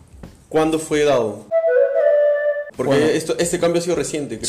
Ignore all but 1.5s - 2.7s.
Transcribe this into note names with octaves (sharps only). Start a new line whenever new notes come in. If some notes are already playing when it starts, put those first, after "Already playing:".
E5
B4
C#5
E5
D5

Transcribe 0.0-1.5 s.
¿cuándo fue dado?